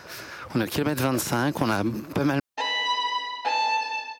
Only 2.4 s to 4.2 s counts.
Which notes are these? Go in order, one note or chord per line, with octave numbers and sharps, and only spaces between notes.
B5
A5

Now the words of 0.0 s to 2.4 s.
On est au kilomètre 25, on a pas mal